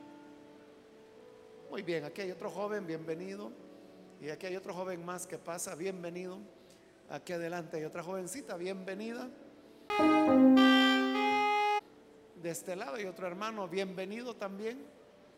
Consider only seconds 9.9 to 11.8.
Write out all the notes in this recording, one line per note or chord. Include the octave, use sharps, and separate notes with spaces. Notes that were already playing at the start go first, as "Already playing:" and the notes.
Already playing: G#4
D#4
C4
G4
G#4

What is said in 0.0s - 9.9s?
Muy bien, aquí hay otro joven, bienvenido. Y aquí hay otro joven más que pasa, bienvenido. Aquí adelante hay otra jovencita, bienvenida.